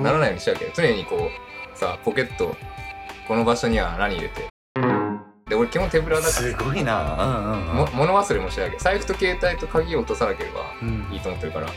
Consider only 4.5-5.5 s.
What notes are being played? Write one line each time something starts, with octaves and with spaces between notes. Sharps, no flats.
C3
B2
G#2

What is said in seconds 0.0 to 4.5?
ならないようにしなきゃ常にこうさポケットこの場所には何入れて。